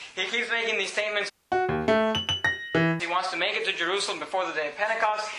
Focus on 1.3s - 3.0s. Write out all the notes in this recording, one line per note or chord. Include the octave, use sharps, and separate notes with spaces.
F#4
D#2
A3
F#7
F#7
A#6
E3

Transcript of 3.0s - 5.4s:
He wants to make it to Jerusalem before the day of Pentecost.